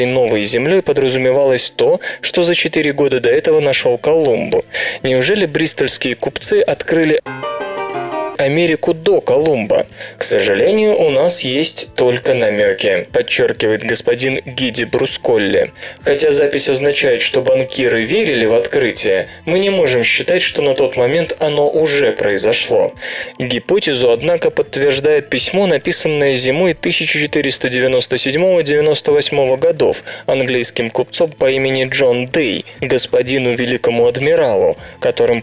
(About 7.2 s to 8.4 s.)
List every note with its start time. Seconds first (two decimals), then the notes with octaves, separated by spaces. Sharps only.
7.26 C3 G#4 C5
7.43 A#4 D5
7.60 G3 G#4 C5
7.77 G4 A#4
7.89 G4
7.94 C3 F4 G#4
8.11 D#4 G4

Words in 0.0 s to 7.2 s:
новой землей подразумевалось то, что за четыре года до этого нашел Колумбу. Неужели бристольские купцы открыли